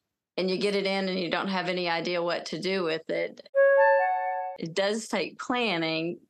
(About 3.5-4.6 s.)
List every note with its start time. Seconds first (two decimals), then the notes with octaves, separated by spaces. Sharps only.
3.54 C#5
3.77 A5
3.99 F#5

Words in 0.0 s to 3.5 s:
And you get it in and you don't have any idea what to do with it.